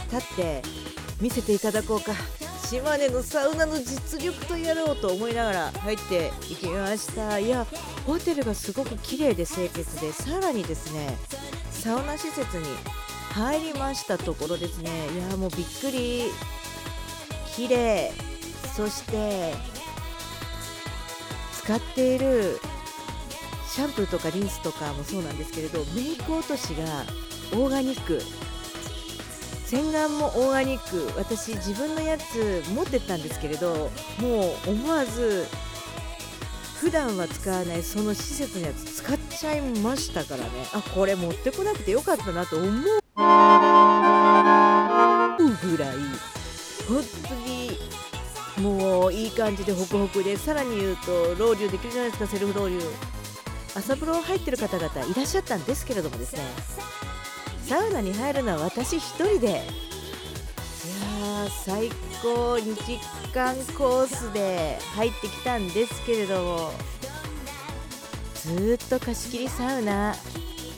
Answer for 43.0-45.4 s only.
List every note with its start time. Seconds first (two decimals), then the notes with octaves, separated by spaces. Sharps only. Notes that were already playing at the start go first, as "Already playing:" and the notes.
43.17 G#3 D4 F4 C6
43.29 C6
43.39 A#5
43.48 C6
43.60 G#3 D4 F4 A#5
43.74 C6
43.88 A#5
44.01 G#3 D4 F4 G5
44.13 G5
44.24 F5
44.34 G5
44.44 G#3 D4 F4 G#5
44.87 A#3 F4 G#4
44.97 A#4
45.08 G#4
45.19 A#4